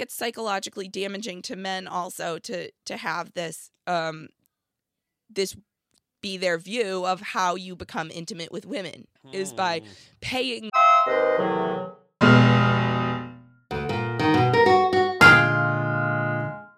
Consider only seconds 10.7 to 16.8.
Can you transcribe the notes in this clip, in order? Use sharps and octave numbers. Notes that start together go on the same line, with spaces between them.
E5 F5 G5 C6 D#6 E6
D#2 C3 B4 C5 D#5
E2 A2 C3 D#3 F#3
F1 B2 G#3 F6
D2
A#2
D#3
B2
A#4
F#4
F#4
A#2 D3 G#3 F4 G#4 F5 G5 F6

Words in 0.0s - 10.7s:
it's psychologically damaging to men also to to have this um this be their view of how you become intimate with women is by paying